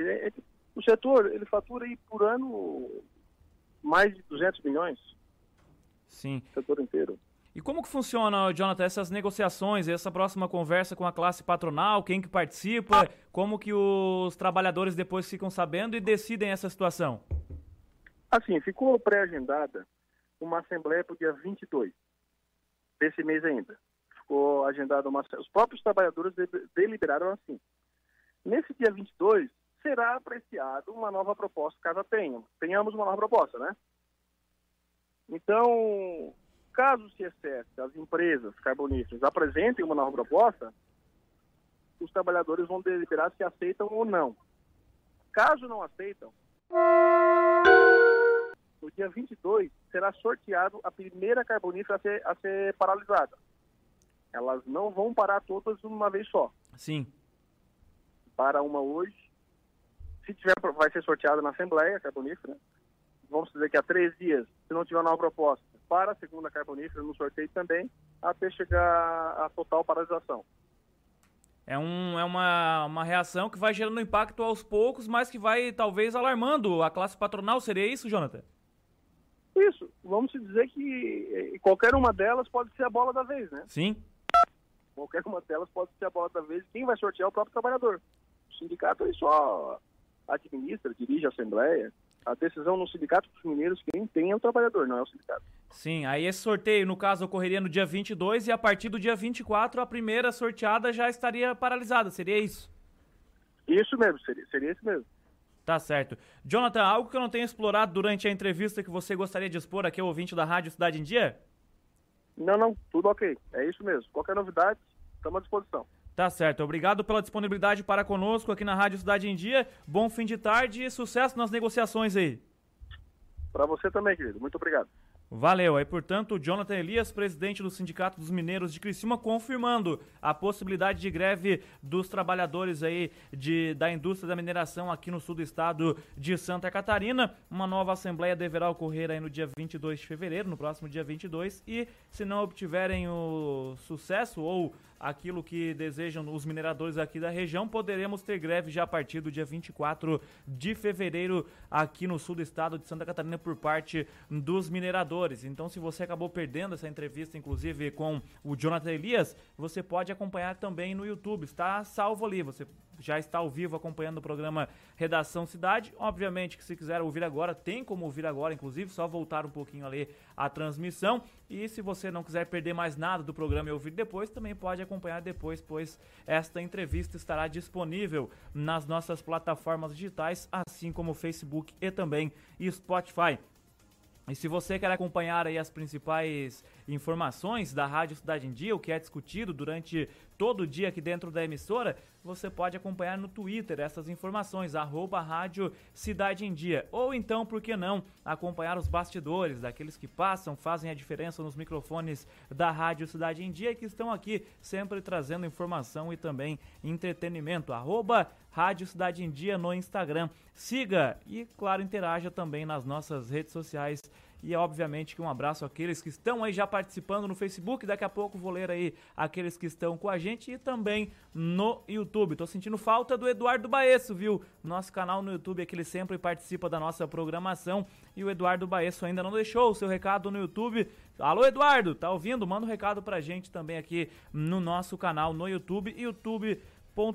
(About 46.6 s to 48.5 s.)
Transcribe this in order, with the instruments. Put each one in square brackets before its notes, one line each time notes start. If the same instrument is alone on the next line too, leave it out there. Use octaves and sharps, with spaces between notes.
[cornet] F4 [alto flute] E5
[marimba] G4 F#5 [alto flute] A#4 [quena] F#6